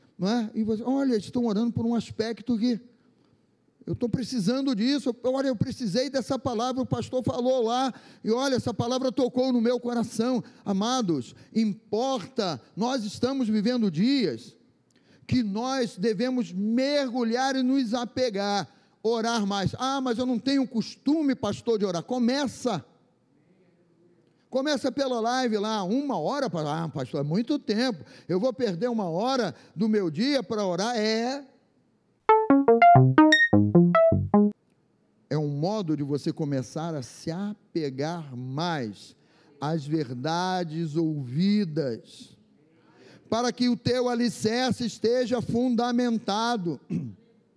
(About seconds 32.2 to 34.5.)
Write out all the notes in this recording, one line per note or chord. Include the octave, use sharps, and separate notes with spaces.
A4
C#4
A#3
F5
C3
D#4
A#6
G#2
F3
E5
G1
G#3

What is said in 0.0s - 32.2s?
não é? E você, olha, estão orando por um aspecto que eu estou precisando disso. Olha, eu precisei dessa palavra, o pastor falou lá, e olha, essa palavra tocou no meu coração. Amados, importa, nós estamos vivendo dias que nós devemos mergulhar e nos apegar, orar mais. Ah, mas eu não tenho costume, pastor, de orar. Começa. Começa pela live lá, uma hora para. Ah, pastor, é muito tempo. Eu vou perder uma hora do meu dia para orar. É.